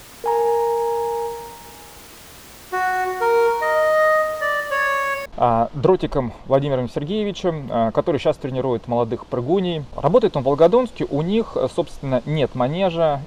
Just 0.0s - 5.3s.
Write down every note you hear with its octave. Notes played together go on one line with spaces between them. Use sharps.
A#4 G#5 A#5
F#4
A#4
D#5
D5
C#5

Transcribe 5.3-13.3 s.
а, дротиком Владимиром Сергеевичем, а, который сейчас тренирует молодых прыгуней. Работает он в Волгодонске, у них, собственно, нет манежа